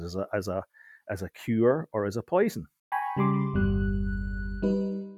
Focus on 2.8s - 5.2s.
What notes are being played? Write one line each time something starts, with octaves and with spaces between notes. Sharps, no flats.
G5 G#5 A#5 B5 C#6
C#3 G3 B5 C6 D6
G1 E2 G3 F#6
G3 D#4 B4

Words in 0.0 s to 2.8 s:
as a, as a, as a cure or as a poison?